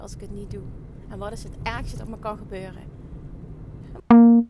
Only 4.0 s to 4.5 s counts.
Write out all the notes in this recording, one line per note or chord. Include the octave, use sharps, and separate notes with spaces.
A#3